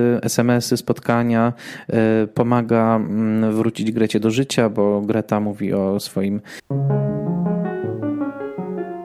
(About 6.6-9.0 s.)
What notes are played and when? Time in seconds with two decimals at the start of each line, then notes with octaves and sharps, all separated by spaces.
6.70 C#3
6.90 G#3
7.09 D2
7.27 F3
7.46 G#3
7.65 F#4
7.84 A2
8.02 D4
8.21 C#4
8.40 G#4
8.58 F#3
8.78 F4